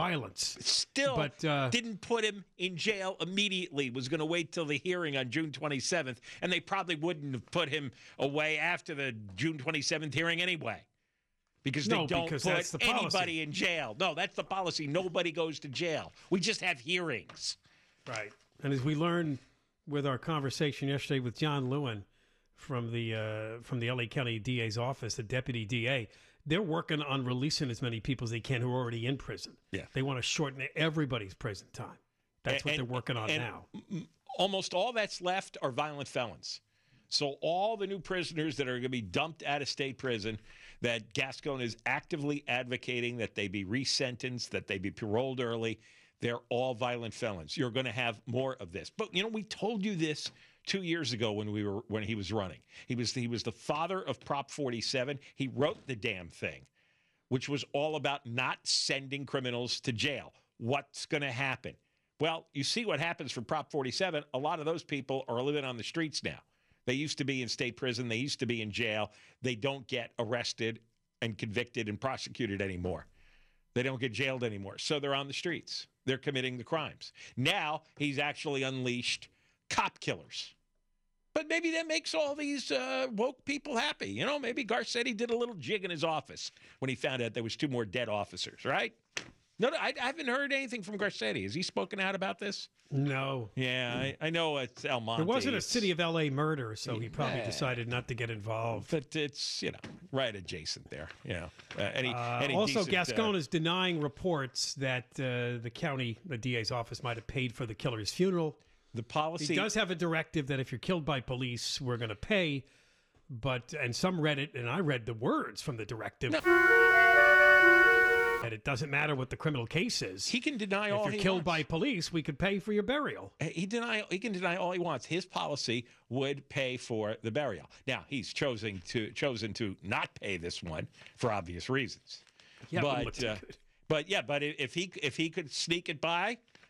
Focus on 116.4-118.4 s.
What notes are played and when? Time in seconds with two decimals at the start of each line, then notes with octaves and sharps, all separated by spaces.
116.45 F4 F#4
116.68 A#4
116.92 F5
117.15 D5
117.38 D5
117.62 F4
117.85 A#4
118.08 A#4